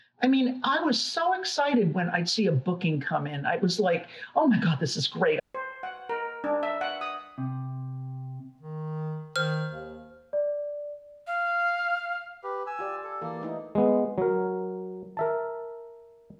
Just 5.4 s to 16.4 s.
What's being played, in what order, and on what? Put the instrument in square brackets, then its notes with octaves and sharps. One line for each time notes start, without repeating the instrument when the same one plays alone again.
[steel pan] C5
F#5
A#4
D4
E5
F#5
D#6
[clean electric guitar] C3
[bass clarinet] D#3
[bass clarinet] D#3 [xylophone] C5 F6
[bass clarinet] D#2
[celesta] D5
[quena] F5
[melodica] G4 B4
G#5 E6
[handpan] F4 G4 D5
[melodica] A4
[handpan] E3 A4 [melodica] A#3
[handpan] A3 D#4 E4
[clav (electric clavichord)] G#3 B3
F#3 A#4
A#4 E5 A5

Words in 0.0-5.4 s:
I mean, I was so excited when I'd see a booking come in. I was like, oh my God, this is great.